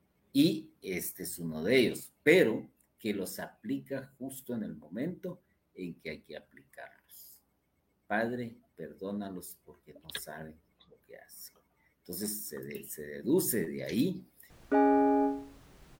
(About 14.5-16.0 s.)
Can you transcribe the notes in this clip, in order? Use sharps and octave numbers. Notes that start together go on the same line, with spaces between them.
C#4 G#4 D#5 G#5